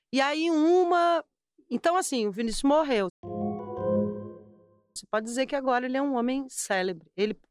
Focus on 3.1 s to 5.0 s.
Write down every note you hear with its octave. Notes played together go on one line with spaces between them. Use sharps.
G#2 F3 G#3 F4
F#4
B4
G#2 F3 G#3 C5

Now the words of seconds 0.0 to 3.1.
E aí uma. Então, assim, o Vinícius morreu.